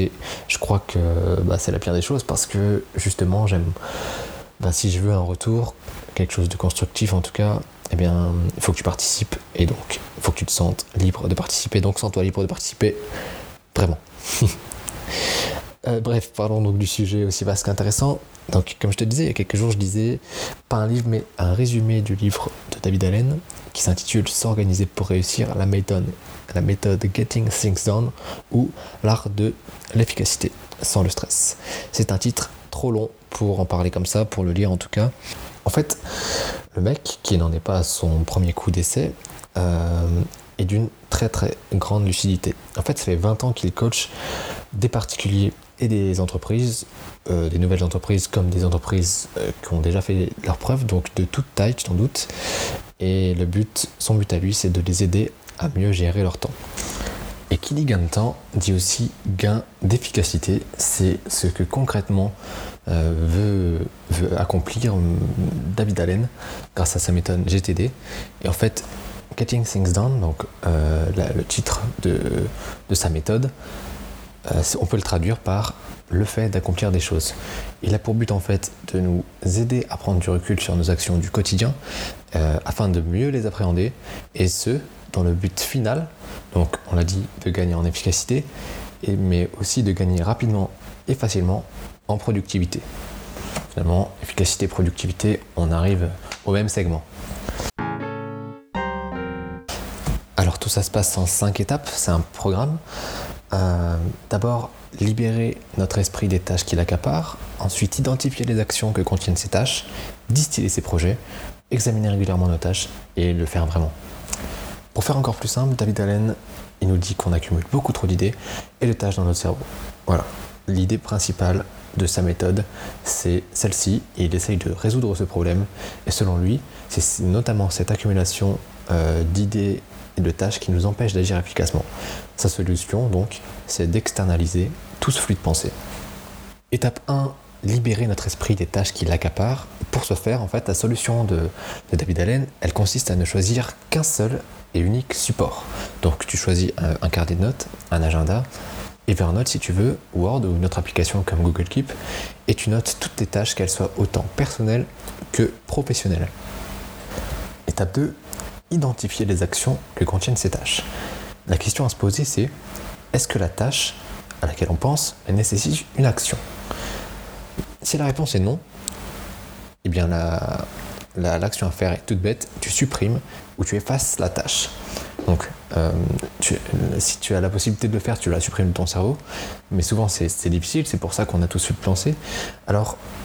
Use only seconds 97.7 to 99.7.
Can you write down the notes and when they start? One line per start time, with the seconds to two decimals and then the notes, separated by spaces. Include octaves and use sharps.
97.79 E2 A2 C#3 G#5
98.00 C#4 A4
98.75 C#2 F#3 G3 G4 C5 A#5
99.12 D1 E2 F#3 C4 A#4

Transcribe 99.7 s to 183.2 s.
Alors tout ça se passe en cinq étapes, c'est un programme. Euh, d'abord, libérer notre esprit des tâches qui l'accaparent, ensuite identifier les actions que contiennent ces tâches, distiller ses projets, examiner régulièrement nos tâches et le faire vraiment. Pour faire encore plus simple, David Allen il nous dit qu'on accumule beaucoup trop d'idées et de tâches dans notre cerveau. Voilà. L'idée principale de sa méthode, c'est celle-ci, il essaye de résoudre ce problème. Et selon lui, c'est notamment cette accumulation euh, d'idées et de tâches qui nous empêche d'agir efficacement. Sa solution, donc, c'est d'externaliser tout ce flux de pensée. Étape 1, libérer notre esprit des tâches qui l'accaparent. Pour ce faire, en fait, la solution de David Allen, elle consiste à ne choisir qu'un seul unique support. Donc tu choisis un, carnet de notes, un agenda, Evernote si tu veux, Word ou une autre application comme Google Keep, et tu notes toutes tes tâches, qu'elles soient autant personnelles que professionnelles. Étape 2, identifier les actions que contiennent ces tâches. La question à se poser c'est, est-ce que la tâche à laquelle on pense nécessite une action? Si la réponse est non, eh bien l'action à faire est toute bête, tu supprimes ou tu effaces la tâche. Donc, euh, si tu as la possibilité de le faire, tu la supprimes de ton cerveau, mais souvent c'est difficile, c'est pour ça qu'on a tous penser. Alors,